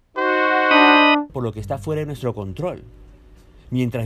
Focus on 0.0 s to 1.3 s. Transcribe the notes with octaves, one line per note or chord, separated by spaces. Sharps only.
D#4 F#4 C5
D4 D#5 B5 D#6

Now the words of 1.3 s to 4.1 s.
por lo que está fuera de nuestro control. Mientras